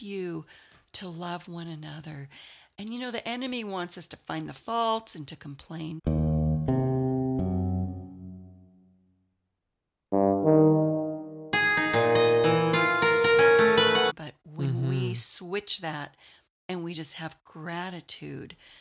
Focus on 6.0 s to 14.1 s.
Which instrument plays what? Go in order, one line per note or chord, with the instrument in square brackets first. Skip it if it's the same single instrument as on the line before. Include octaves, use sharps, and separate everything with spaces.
[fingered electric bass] D#2
C3
F#2
[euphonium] G2
D#3
[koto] G#4
D#4
A#2
D#5
E3
F4
A#4
A#4
C#4
A3
B4
F#5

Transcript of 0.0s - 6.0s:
you to love one another. And you know, the enemy wants us to find the faults and to complain,